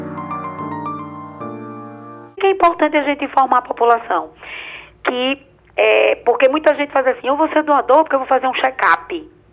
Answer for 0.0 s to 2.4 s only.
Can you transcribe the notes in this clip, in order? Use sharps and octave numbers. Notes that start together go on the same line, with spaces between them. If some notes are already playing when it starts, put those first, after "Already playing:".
Already playing: F#2 D#3 F#3 A#3 D4
C6
D6
C6
G2 D#3 A3 D4 C6
A#5
D6
C6
A#2 A3 D4 D6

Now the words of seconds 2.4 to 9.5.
que, é importante a gente informar a população? Que, é, porque muita gente faz assim, eu vou ser doador porque eu vou fazer um check-up.